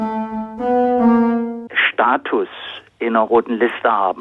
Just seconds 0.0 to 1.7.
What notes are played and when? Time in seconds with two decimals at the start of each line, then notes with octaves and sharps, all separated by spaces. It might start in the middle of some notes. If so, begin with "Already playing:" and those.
Already playing: A3
0.59 B3
0.99 A#3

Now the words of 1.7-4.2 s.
Status in einer roten Liste haben.